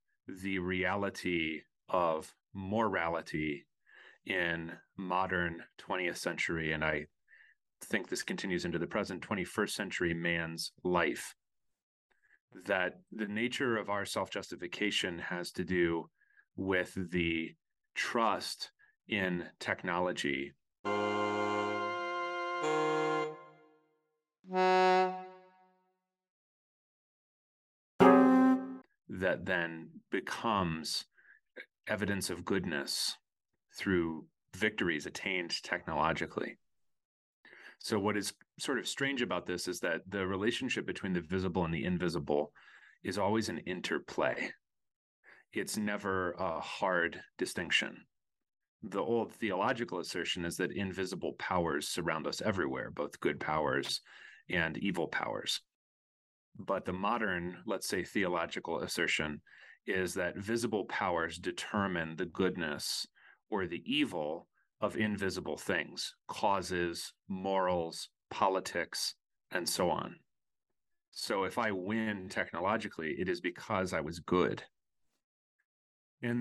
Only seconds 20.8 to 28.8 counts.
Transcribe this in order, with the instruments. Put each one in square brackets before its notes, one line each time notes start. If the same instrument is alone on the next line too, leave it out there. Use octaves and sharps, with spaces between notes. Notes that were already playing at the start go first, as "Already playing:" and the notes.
[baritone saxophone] G#2 [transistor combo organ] F4 C5
[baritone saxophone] D#3
F#3
[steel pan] F#3 G4 G#4 [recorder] C4